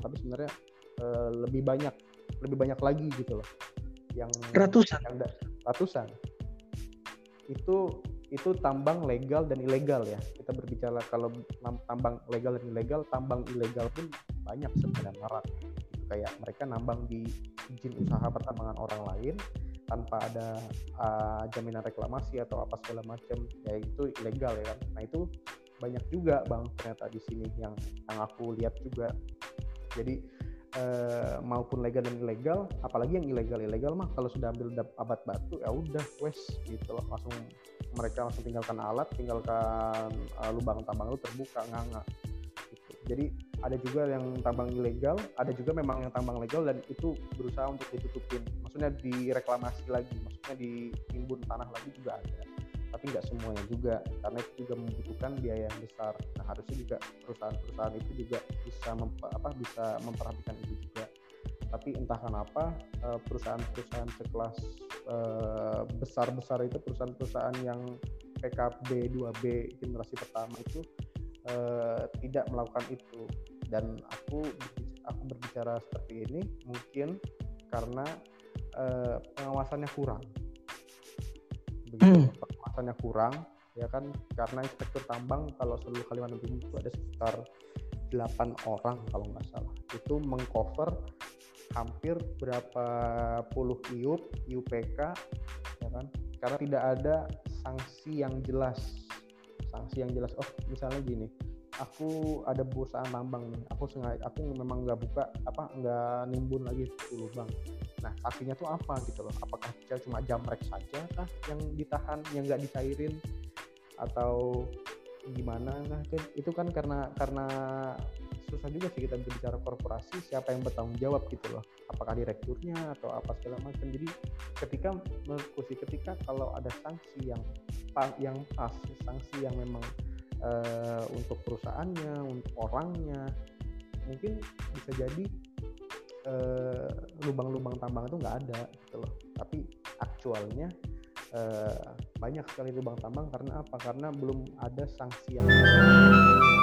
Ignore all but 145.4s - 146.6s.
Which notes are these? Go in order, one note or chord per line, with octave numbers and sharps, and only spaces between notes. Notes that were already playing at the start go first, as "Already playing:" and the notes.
Already playing: F1 F2 E3 G3
A6
G6
F6
E6
E6
D6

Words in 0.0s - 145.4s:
tapi sebenarnya uh, lebih banyak lebih banyak lagi gitu loh. Yang ratusan. yang ratusan. Itu itu tambang legal dan ilegal ya. Kita berbicara kalau tambang legal dan ilegal tambang ilegal pun banyak sebenarnya. Marak kayak mereka nambang di izin usaha pertambangan orang lain tanpa ada uh, jaminan reklamasi atau apa segala macam ya itu ilegal ya kan? Nah itu banyak juga bang ternyata di sini yang yang aku lihat juga. Jadi uh, maupun legal dan ilegal apalagi yang ilegal ilegal mah kalau sudah ambil abad batu ya udah wes gitu loh. Langsung mereka langsung tinggalkan alat tinggalkan uh, lubang tambang itu terbuka nggak. Jadi ada juga yang tambang ilegal, ada juga memang yang tambang legal dan itu berusaha untuk ditutupin. Maksudnya direklamasi lagi, maksudnya ditimbun tanah lagi juga ada. Tapi nggak semuanya juga, karena itu juga membutuhkan biaya yang besar. Nah harusnya juga perusahaan-perusahaan itu juga bisa memper, apa bisa memperhatikan itu juga. Tapi entah kenapa eh, perusahaan-perusahaan sekelas eh, besar-besar itu perusahaan-perusahaan yang PKB 2B generasi pertama itu uh, tidak melakukan itu. Dan aku aku berbicara seperti ini mungkin karena uh, pengawasannya kurang. Begitu hmm. pengawasannya kurang ya kan? Karena inspektur tambang kalau seluruh Kalimantan Timur itu ada sekitar 8 orang kalau nggak salah. Itu mengcover hampir berapa puluh IUP, IUPK ya kan? Karena tidak ada sanksi yang jelas sanksi yang jelas oh misalnya gini aku ada perusahaan tambang nih aku sengaja aku memang nggak buka apa nggak nimbun lagi dulu bang nah sanksinya tuh apa gitu loh? Apakah cuma jamrek saja kah yang ditahan yang nggak dicairin atau gimana? Nah itu kan karena karena susah juga sih kita berbicara korporasi siapa yang bertanggung jawab gitu loh. Apakah direkturnya atau apa segala macam. Jadi ketika mengusi ketika kalau ada sanksi yang yang pas sanksi yang memang uh, untuk perusahaannya untuk orangnya mungkin bisa jadi uh, lubang-lubang tambang itu nggak ada gitu loh tapi aktualnya uh, banyak sekali lubang tambang karena apa? Karena belum ada sanksi